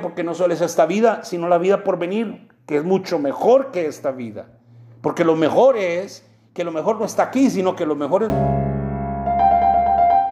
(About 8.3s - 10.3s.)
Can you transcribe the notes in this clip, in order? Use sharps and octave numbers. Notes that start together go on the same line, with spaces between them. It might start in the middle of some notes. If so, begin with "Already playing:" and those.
Already playing: C#2 C#3 G3 C#5 E5
F5
G5
F5
G5
F5
G5
F5
G5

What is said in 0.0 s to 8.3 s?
Porque no solo es esta vida, sino la vida por venir, que es mucho mejor que esta vida. Porque lo mejor es que lo mejor no está aquí, sino que lo mejor es